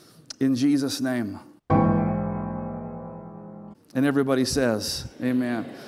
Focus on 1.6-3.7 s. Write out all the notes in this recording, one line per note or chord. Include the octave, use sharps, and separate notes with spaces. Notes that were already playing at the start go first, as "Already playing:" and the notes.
A#1 G#2 E3 G5 C#6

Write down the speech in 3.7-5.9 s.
And everybody says, Amen.